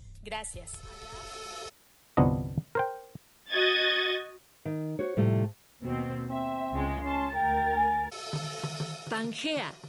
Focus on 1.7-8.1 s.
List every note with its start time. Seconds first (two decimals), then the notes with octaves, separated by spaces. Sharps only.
2.17 G1 C2 F3 B3 D4 D#5
2.75 A#4 C5 G5
3.49 F#4 D#5 G#6 A6
4.65 D#3
4.99 F#4 C5 C#5
5.17 A2 C3 F3 G3 A3
5.83 D#2 B2 C4
6.30 C4 E5
6.72 C#2 C#3 G#3
7.04 C#4 A5 C6
7.35 D2 A#4 G5 A6
7.76 G#5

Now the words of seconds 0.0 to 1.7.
Gracias.